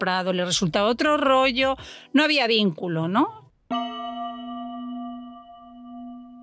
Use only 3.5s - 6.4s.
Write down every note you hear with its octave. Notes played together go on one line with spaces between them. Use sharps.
B3 F5 D6 F#7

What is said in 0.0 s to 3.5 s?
Prado, les resultaba otro rollo, no había vínculo, ¿no?